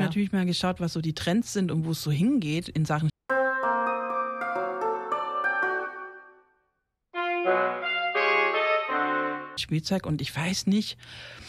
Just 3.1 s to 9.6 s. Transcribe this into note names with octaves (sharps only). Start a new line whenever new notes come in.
C4
A#3
D#6
D6
F5
F#3
A4
D5
G5
F#4
F4
B2 F#3 G#3
F5
G#3 F4 G4 G#4 C#5
A4 D#5
D3 C4 F#4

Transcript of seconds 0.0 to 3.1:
natürlich mal geschaut, was so die Trends sind und wo es so hingeht in Sachen